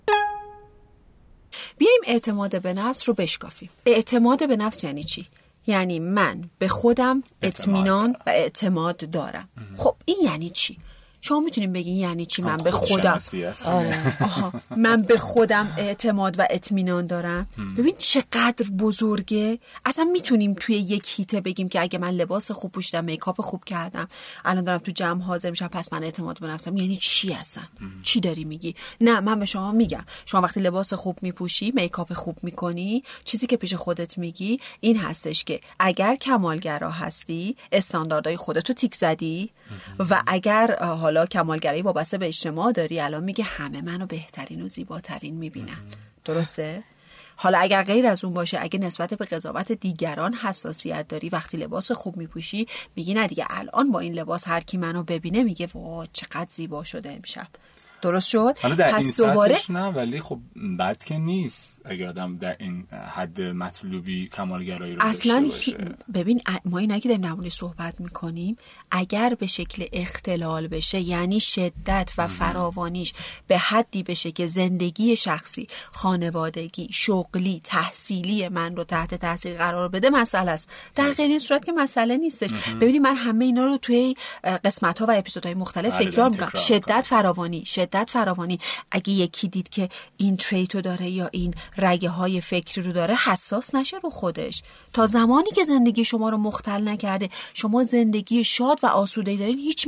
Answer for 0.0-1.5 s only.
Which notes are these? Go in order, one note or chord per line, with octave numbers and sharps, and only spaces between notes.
G#4 G#5